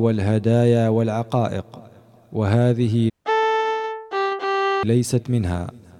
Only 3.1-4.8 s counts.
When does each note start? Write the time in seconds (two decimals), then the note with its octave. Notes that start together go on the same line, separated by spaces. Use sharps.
3.27 A4
4.12 G4
4.41 G4